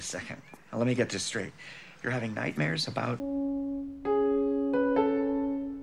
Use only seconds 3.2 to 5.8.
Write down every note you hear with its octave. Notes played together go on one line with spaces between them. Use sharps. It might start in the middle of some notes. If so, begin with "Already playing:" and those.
Already playing: C#4
C#4 G#4
B4
A4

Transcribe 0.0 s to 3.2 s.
second. Now, let me get this straight. You're having nightmares about